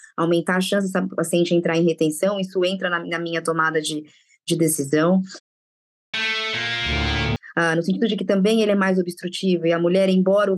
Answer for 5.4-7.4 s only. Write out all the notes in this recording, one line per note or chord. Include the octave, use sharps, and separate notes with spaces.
A3
A#2 A#3
D2 A2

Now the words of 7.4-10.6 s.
ah, no sentido de que também ele é mais obstrutivo, e a mulher, embora o